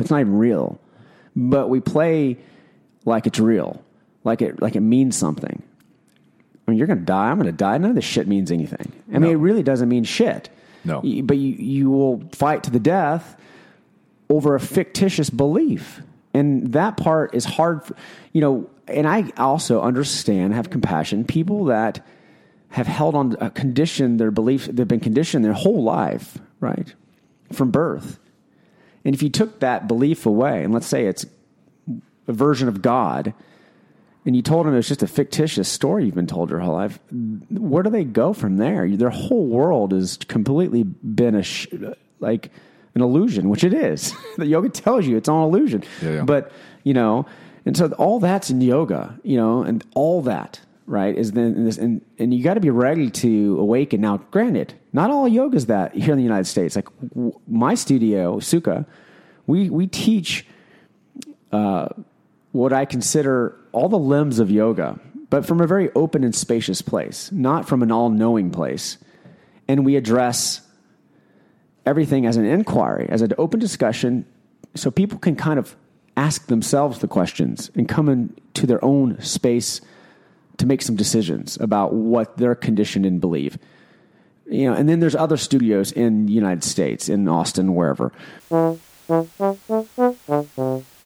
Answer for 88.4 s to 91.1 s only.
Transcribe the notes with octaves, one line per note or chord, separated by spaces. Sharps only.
E3
E3
G3
A3
B3
D3
C3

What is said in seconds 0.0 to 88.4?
It's not even real. But we play like it's real, like it, like it means something. I mean, you're going to die. I'm going to die. None of this shit means anything. I mean, it really doesn't mean shit. No. But you, you will fight to the death over a fictitious belief. And that part is hard, for, you know, and I also understand, have compassion, people that have held on a condition, their belief, they've been conditioned their whole life, right? From birth. And if you took that belief away, and let's say it's a version of God, and you told them it was just a fictitious story you've been told your whole life, where do they go from there? Their whole world has completely been a sh- like an illusion, which it is. the yoga tells you it's all illusion. Yeah, yeah. But you know, and so all that's in yoga, you know, and all that right is then this, and and you got to be ready to awaken. Now, granted, not all yoga is that here in the United States. Like w- my studio, Sukha, we we teach uh, what I consider all the limbs of yoga, but from a very open and spacious place, not from an all knowing place. And we address everything as an inquiry, as an open discussion, so people can kind of ask themselves the questions and come into their own space to make some decisions about what they're conditioned and believe. You know, and then there's other studios in the United States, in Austin, wherever,